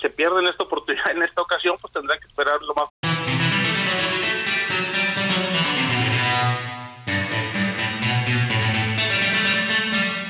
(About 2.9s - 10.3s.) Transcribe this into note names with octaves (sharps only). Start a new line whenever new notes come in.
E3
C3
E3
G3
A3
G3
F#3
E3
F#3
A3
G3
F#3
G3
G3
F#3
E3
D3
C3
B2
A2
B2
G2
A2
G2
A2
B2
B2
A2
A2
A2
A3
G3
G3
A3
G3
A3
G3